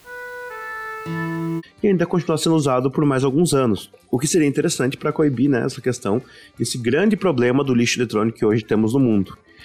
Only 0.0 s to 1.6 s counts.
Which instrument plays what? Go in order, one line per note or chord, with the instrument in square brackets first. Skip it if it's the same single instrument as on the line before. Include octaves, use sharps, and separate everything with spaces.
[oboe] B4
A4
[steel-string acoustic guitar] E3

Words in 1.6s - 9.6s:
e ainda continuar sendo usado por mais alguns anos. O que seria interessante para coibir né, essa questão, esse grande problema do lixo eletrônico que hoje temos no mundo.